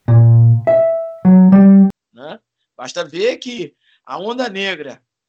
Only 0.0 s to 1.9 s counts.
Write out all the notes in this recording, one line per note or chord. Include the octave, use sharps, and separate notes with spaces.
A#2
E5
F#3
G3